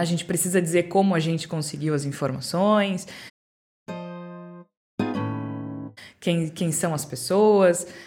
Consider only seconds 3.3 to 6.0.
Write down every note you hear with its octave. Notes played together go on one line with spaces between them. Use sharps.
F3 C5 D#5
B3 D#4 F4 G#4 F5 G#5
D#2 A2 C#4 B4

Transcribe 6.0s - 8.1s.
quem, quem são as pessoas.